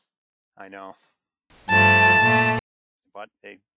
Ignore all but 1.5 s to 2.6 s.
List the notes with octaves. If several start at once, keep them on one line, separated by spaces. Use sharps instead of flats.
G2 F3 A3 A5
A#2 A3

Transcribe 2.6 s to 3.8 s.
but hey,